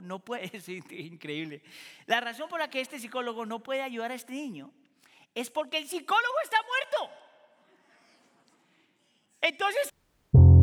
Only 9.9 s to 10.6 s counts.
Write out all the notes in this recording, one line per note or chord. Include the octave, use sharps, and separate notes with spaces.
F2 C3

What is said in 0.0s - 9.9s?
no puede, es increíble, la razón por la que este psicólogo no puede ayudar a este niño es porque el psicólogo está muerto. Entonces